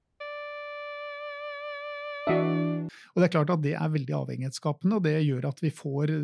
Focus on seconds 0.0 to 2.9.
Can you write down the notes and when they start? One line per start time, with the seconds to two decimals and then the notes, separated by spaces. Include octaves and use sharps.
0.21 D5
2.27 E3 D4 F#4 D#5 E5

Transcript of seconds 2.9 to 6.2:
Og Det er klart at det er veldig avhengighetsskapende, og det gjør at vi får,